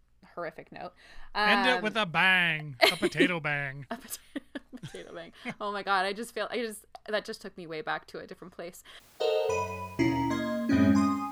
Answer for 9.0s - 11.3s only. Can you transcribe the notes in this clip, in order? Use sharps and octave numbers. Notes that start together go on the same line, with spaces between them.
A4 A#4 C5 D#5 F#5
F#2 B5 D#7
D#2 B2 C#4 E4 A#5 C7
A#3 D#5 C6 G#6
F#2 A2 G#3 C4 C#4
G#5 C6 D#6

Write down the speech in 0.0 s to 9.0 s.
horrific note. Um, End it with a bang, a potato bang. a potato, potato bang. Oh my god! I just feel I just that just took me way back to a different place.